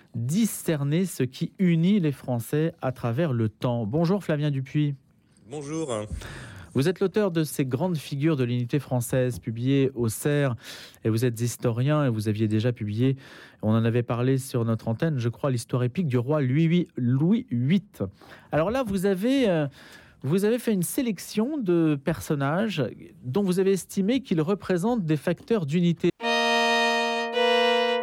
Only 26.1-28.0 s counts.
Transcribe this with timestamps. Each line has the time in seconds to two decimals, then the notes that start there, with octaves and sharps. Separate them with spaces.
26.22 A#3 D#5
27.34 A#3 B4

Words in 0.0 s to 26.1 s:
discerner ce qui unit les Français à travers le temps. Bonjour Flavien Dupuis. Bonjour. Vous êtes l'auteur de ces grandes figures de l'unité française publiées au CERF et vous êtes historien et vous aviez déjà publié, on en avait parlé sur notre antenne, je crois, l'histoire épique du roi Louis, VIII. Alors là, vous avez... Euh, vous avez fait une sélection de personnages dont vous avez estimé qu'ils représentent des facteurs d'unité.